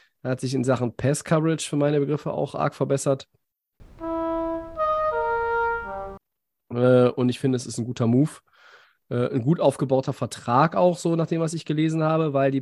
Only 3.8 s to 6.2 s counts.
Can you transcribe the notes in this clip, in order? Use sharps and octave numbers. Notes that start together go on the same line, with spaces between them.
E4
D#5
A#4
G3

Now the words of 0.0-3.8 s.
Er hat sich in Sachen Pass Coverage für meine Begriffe auch arg verbessert.